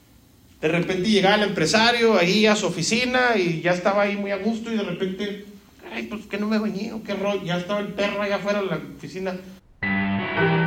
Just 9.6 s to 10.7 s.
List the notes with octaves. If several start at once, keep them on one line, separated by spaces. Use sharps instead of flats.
G2 B6
F#3 E4
E3 D4 G4 A#4